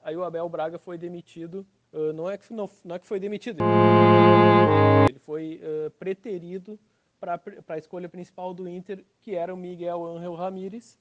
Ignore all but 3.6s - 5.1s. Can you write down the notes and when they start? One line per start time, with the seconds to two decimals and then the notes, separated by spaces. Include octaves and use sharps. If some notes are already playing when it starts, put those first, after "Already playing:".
Already playing: A2 F3 G#3
4.72 G#2 D#3 G#3 C#4